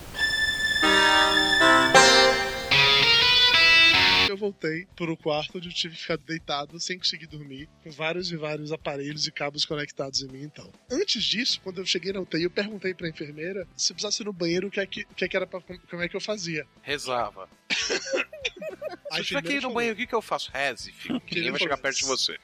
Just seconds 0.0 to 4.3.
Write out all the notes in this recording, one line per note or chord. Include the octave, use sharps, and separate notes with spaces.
A6
G3 D#4
C3 E4
A#3 C4 G4
C#3
A#4
B4
E4
F#2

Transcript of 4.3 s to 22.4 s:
E eu voltei pro quarto onde eu tive que ficar deitado sem conseguir dormir, com vários e vários aparelhos e cabos conectados em mim e tal. Antes disso, quando eu cheguei na UTI, eu perguntei pra enfermeira se precisasse ir no banheiro o que é que, o que, é que era pra, como é que eu fazia. Rezava. A Se que ir no banheiro, o que, que eu faço? Reze, filho. Que Ninguém vai chegar perto de você.